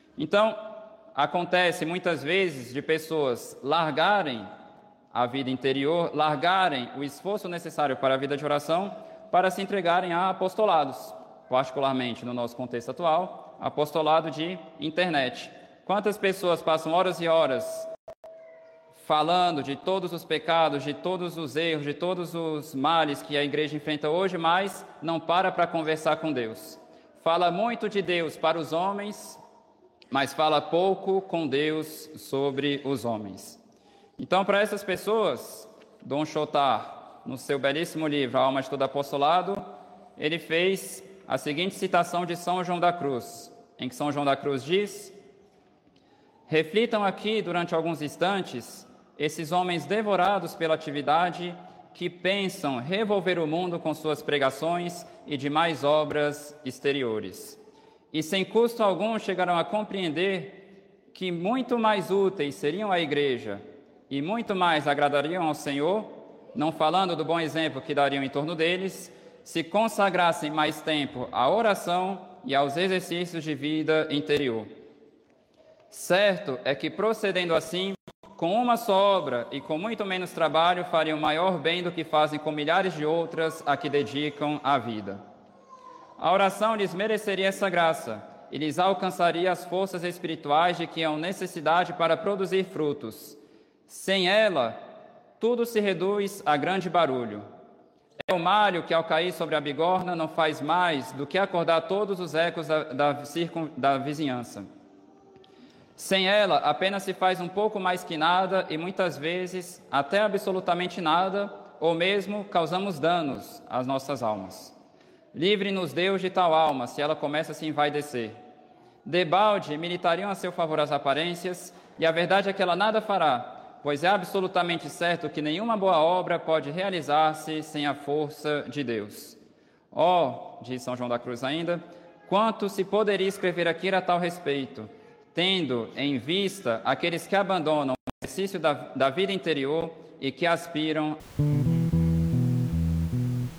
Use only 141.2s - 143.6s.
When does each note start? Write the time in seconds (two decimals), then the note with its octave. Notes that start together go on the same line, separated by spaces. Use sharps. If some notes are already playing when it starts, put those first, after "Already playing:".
141.39 D3
141.53 B2
141.66 E3
141.92 E2 E3
142.33 B2
142.72 E2
143.13 B2